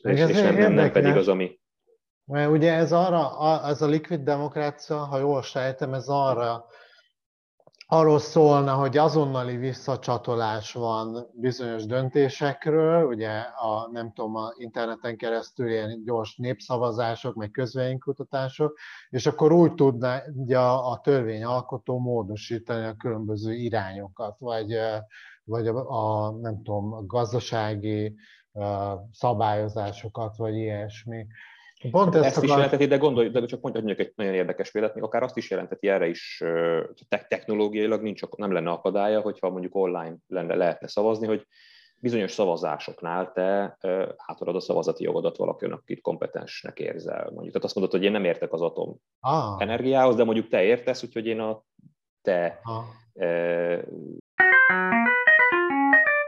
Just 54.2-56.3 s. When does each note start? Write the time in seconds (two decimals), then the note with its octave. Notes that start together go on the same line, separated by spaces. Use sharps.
54.40 F#4
54.52 C5
54.70 F#3
54.92 A#3
55.06 B4
55.27 D#5
55.39 B4
55.52 F4
55.70 C#4
55.93 D#5
56.07 D5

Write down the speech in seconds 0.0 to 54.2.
és, és nem, nem, nem pedig az, ami, mert ugye ez arra, ez a likvid demokrácia, ha jól sejtem, ez arra, arról szólna, hogy azonnali visszacsatolás van bizonyos döntésekről, ugye a, nem tudom, a interneten keresztül ilyen gyors népszavazások, meg közvénykutatások, és akkor úgy tudna ugye a, a törvényalkotó módosítani a különböző irányokat, vagy, vagy a, a nem tudom, a gazdasági szabályozásokat, vagy ilyesmi. Pont ezt, ezt akar... is jelenteti, de gondolj, de csak mondjuk egy nagyon érdekes példát, még akár azt is jelenteti erre is technológiailag nincs, nem lenne akadálya, hogyha mondjuk online lenne, lehetne szavazni, hogy bizonyos szavazásoknál te átadod a szavazati jogodat valakinek, akit kompetensnek érzel. Mondjuk, tehát azt mondod, hogy én nem értek az atom ah. energiához, de mondjuk te értesz, úgyhogy én a te, ah. eh,